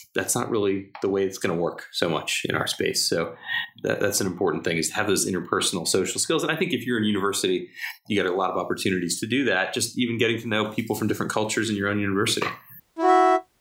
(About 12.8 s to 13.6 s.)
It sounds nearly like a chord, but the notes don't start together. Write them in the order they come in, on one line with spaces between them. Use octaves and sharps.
E4 F#4 E5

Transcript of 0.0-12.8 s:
that's not really the way it's going to work so much in our space. So that, that's an important thing is to have those interpersonal social skills. And I think if you're in university, you get a lot of opportunities to do that. Just even getting to know people from different cultures in your own university.